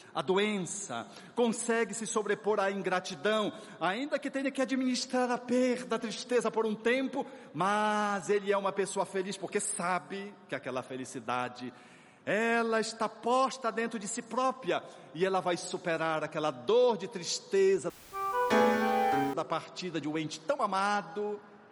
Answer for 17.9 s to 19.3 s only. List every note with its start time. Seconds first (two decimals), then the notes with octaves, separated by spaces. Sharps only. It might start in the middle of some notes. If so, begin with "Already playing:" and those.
18.13 G4
18.33 B4
18.50 A3 B3 D4 G#4
18.81 G5
19.12 C#3